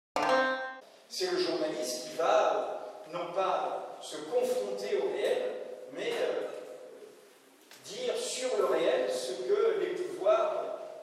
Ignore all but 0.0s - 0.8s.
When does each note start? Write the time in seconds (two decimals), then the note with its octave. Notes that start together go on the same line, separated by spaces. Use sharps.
0.16 D3
0.23 D#3
0.29 C4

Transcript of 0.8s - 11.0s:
c'est le journaliste qui va euh, non pas se confronter au réel, mais euh, dire sur le réel ce que les pouvoirs